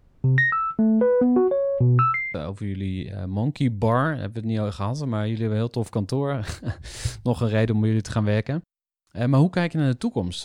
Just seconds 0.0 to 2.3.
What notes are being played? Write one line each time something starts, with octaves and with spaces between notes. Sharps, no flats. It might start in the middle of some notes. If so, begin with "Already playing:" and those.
C3
A#6
E6
A3
B4
B3
F#4
C#5
B2
E6
C7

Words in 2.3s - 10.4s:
over jullie Monkey Bar. Hebben we het niet over gehad. Maar jullie hebben een heel tof kantoor. Nog een reden om bij jullie te gaan werken. Maar hoe kijk je naar de toekomst?